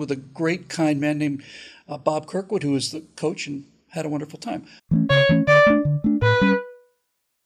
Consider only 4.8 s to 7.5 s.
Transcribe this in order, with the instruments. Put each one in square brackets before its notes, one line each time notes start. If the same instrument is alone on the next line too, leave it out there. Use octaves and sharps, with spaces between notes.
[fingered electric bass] E3 A3 C#4
[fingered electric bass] C#3 [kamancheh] C#5
[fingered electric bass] E3 A3 C#4
[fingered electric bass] D3 [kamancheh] D5
[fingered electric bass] A3 D4
D3
A3 D4
[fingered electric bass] A2 [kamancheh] B4
[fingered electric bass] G3 C#4